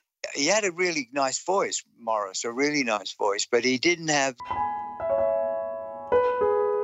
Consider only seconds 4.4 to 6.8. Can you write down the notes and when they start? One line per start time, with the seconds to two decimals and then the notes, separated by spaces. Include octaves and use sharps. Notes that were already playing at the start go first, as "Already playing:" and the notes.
Already playing: B5
4.51 B5
4.56 G#5
5.00 E5
5.10 C#5
5.18 E5
6.12 B4
6.41 G#4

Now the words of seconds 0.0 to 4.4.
he had a really nice voice, Maurice, a really nice voice, but he didn't have